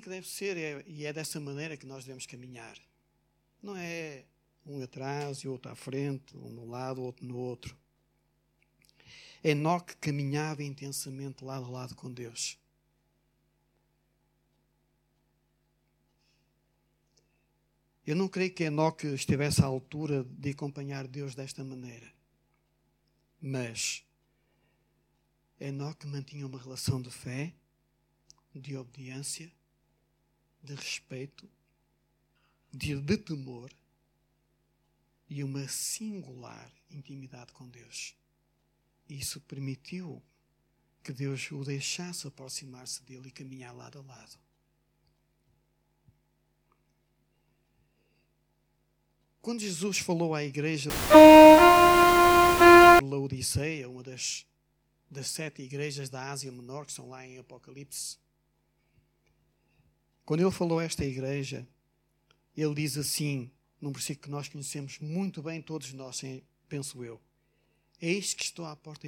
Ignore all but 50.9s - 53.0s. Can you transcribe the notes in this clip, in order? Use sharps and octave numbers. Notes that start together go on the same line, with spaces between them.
D#4
F4
F4